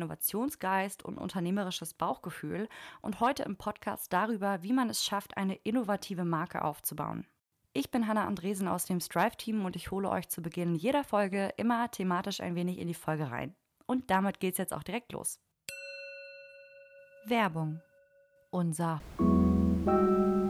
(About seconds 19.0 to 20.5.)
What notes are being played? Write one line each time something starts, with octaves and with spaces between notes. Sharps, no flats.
E2 F#3 G#3 B3 E4 C#6
G3 G#3 F#4 D#5 G5 E6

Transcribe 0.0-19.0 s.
Innovationsgeist und unternehmerisches Bauchgefühl und heute im Podcast darüber, wie man es schafft, eine innovative Marke aufzubauen. Ich bin Hanna Andresen aus dem Strive-Team und ich hole euch zu Beginn jeder Folge immer thematisch ein wenig in die Folge rein. Und damit geht's jetzt auch direkt los. Werbung. Unser